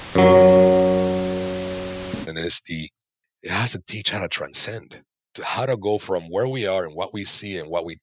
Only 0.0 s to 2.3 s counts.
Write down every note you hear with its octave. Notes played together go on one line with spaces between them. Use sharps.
F#2 F#3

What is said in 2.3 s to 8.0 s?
and it is the it has to teach how to transcend, to how to go from where we are and what we see and what we